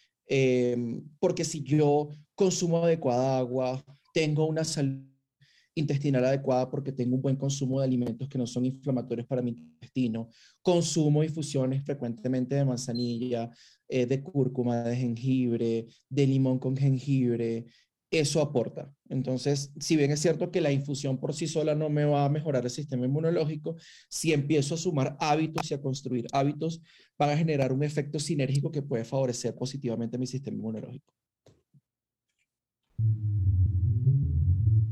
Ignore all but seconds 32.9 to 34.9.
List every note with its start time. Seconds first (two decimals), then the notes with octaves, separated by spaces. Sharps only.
32.99 A2
33.10 G#2
33.39 F#2
33.47 E2
33.55 F#2
33.66 G#2
33.86 B2
34.05 C#3
34.23 E2
34.42 F#2
34.60 A2